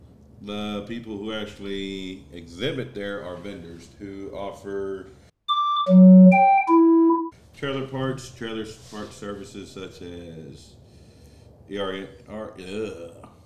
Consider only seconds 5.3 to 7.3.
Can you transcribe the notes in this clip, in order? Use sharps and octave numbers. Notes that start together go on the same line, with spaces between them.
D6
F#3
G5
E4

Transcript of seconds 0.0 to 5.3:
The people who actually exhibit there are vendors who offer